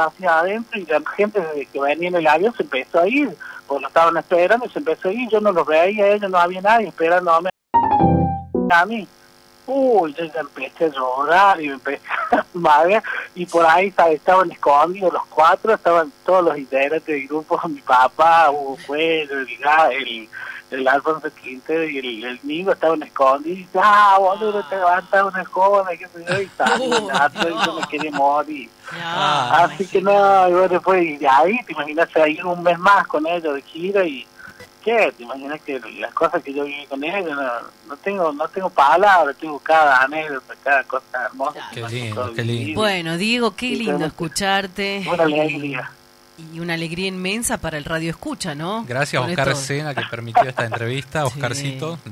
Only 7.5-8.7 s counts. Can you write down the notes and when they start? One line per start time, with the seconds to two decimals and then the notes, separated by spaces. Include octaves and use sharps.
7.74 A#5
7.83 A5
7.91 G#5
8.00 F2 C3 E3 G3 C4 G5
8.54 F#3 B3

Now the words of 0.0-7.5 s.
hacia adentro y la gente desde que venía en el avión se empezó a ir, porque lo estaban esperando y se empezó a ir, yo no los veía, ellos no había nadie esperándome